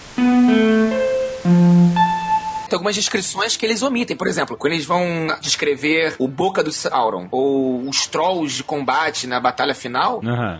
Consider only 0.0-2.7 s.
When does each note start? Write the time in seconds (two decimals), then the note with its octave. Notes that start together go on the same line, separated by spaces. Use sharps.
0.18 B3
0.48 A3
0.91 C5
1.45 F3
1.96 A5